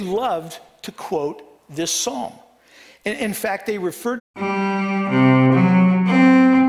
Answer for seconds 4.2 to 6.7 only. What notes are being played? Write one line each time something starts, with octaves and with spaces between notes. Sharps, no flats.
G3
C3
F#3
C4